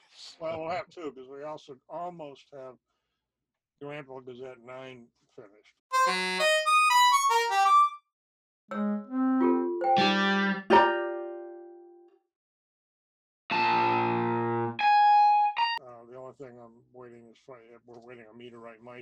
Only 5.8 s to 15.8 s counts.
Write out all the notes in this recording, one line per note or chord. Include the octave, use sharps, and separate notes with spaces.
C5
F#3
D#5
D#6
B5
C#6
A#4
G4
D6
G#3 C#5 E6
C4
F4 G4 A4
C5 G5
G3 D#4 G4 G#4
F4 G4 D5 A#5
A#2 A5
G#5
A#5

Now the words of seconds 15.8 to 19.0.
Uh, the only thing I'm waiting is for, we're waiting on me to write my